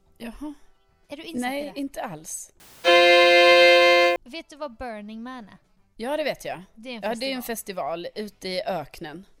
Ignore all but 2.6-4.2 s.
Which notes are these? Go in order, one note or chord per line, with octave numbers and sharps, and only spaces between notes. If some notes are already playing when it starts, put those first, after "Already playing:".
F4 C5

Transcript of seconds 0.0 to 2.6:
Jaha. Är du insatt i Nej, det? inte alls.